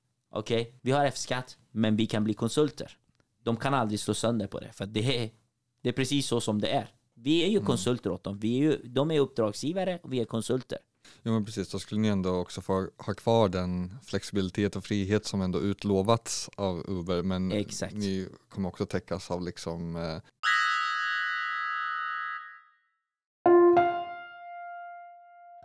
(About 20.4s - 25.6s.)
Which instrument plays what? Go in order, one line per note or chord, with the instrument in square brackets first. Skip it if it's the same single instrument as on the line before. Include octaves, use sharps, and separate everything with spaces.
[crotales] D#6 E6 F#6 G#6 A#6 B6
[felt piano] F4
F5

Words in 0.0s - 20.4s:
Okej, okay? vi har F-skatt, men vi kan bli konsulter. De kan aldrig slå sönder på det, för det är, det är precis så som det är. Vi är ju mm. konsulter åt dem. Vi är ju, de är uppdragsgivare och vi är konsulter. Ja men precis, då skulle ni ändå också få ha kvar den flexibilitet och frihet som ändå utlovats av Uber. Men Exakt. ni kommer också täckas av liksom, eh,